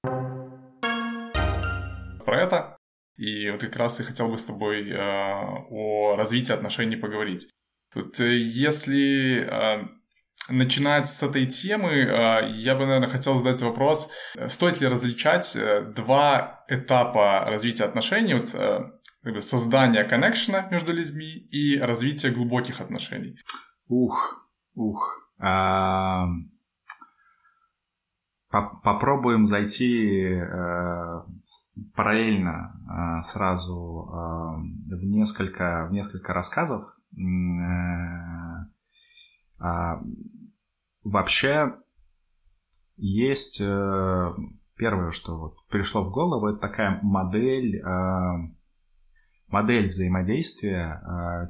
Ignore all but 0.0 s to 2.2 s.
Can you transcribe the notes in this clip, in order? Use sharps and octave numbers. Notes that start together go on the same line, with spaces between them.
C3 C4
A#3 C#6 F6 G#6
C2 F#2 D#5 F5 G5
F6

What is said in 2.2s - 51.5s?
про это. И вот как раз и хотел бы с тобой э, о развитии отношений поговорить. Тут, э, если э, начинать с этой темы, э, я бы, наверное, хотел задать вопрос, стоит ли различать э, два этапа развития отношений, вот, э, создание коннекшена между людьми и развитие глубоких отношений? Ух, ух, Попробуем зайти э, параллельно э, сразу э, в несколько, в несколько рассказов. Э, вообще есть первое, что вот пришло в голову, это такая модель, модель взаимодействия